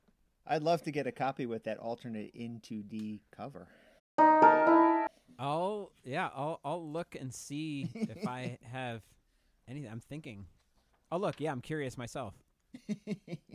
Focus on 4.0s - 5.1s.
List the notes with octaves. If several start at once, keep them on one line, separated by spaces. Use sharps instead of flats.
D#4
A#4 G#5 A5
E4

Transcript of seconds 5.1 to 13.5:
I'll yeah, I'll I'll look and see if I have anything. I'm thinking. I'll look. Yeah, I'm curious myself.